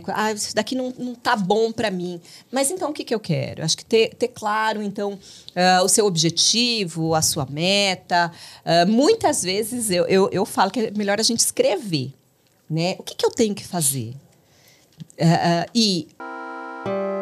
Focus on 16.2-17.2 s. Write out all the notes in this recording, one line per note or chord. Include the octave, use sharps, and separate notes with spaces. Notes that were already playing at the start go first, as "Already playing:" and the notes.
Already playing: C4 E4 A#4
G3 F4 G#4 E5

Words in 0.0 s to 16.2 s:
Ah, isso daqui não, não tá bom para mim. Mas então o que, que eu quero? Acho que ter, ter claro, então, uh, o seu objetivo, a sua meta. Uh, muitas vezes eu, eu, eu falo que é melhor a gente escrever, né? O que, que eu tenho que fazer? Uh, e